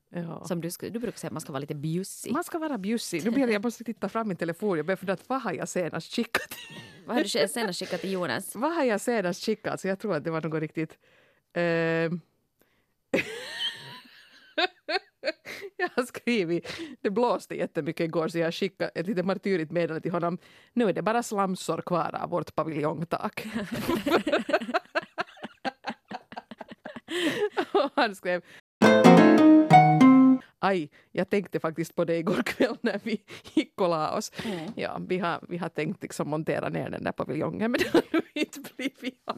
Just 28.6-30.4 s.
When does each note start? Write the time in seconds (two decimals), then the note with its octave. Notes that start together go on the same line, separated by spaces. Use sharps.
28.82 A2 A3 C5
29.04 F3 A#3 C4 F#4 C5
29.17 A3 C#4 D#4 F4 A4
29.38 D#4
29.70 D#3 F#5
30.01 C4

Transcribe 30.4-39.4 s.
aj, jag tänkte faktiskt på det igår kväll när vi gick och la oss. Ja, vi har, vi har tänkt liksom montera ner den där paviljongen men det har nu inte blivit av.